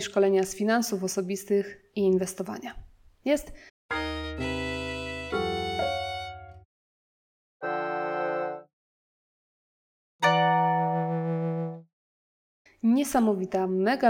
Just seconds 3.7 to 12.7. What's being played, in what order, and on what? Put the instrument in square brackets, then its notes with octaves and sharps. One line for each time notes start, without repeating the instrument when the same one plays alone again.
[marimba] D#2 D#4 A#5 [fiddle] A#4 D#5 [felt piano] F6 G#6 C7
[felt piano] C3 [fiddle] B4 E5
[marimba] F#2 C#6 F6 [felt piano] F3 G3 A4 [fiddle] F#5
[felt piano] C#5 F5
[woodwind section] D3 F3 C5 F#5 G5 E6
[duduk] E3 [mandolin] D5 F#5 A#5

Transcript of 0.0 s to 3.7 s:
szkolenia z finansów osobistych i inwestowania. Jest